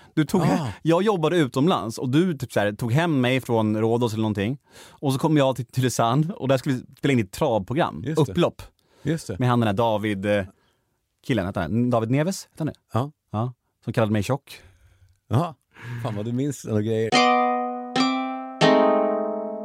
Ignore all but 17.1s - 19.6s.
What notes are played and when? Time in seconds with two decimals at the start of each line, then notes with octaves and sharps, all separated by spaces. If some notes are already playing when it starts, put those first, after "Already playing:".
17.12 B3 D#5 C6 D6
17.96 C4 E5 D6
18.61 G#3 A3 C4 D#4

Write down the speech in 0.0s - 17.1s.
Du tog, Ah. Jag jobbade utomlands och du typ så här, tog hem mig från Rhodos eller någonting. Och så kom jag till Tylösand och där skulle vi spela in ditt travprogram. Just det. Upplopp. Just det. Med han den där David, eh, killen, hette han David Neves? Hette han det? Ja. Ja. Som kallade mig tjock. Jaha. Fan vad du minns några grejer.